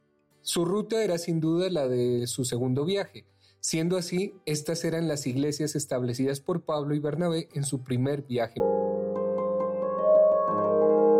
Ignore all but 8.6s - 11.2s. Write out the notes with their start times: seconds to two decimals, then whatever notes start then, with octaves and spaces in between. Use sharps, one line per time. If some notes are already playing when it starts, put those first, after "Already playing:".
Already playing: G2 F3 G#4 A#4
9.16 C5
9.38 C5
9.60 C5
9.82 C#5
9.98 D#5
10.15 C#5
10.31 C#5
10.48 G#2 F3 C5
10.58 C5
10.64 A#4
10.81 G#4
10.89 C5
10.97 A#4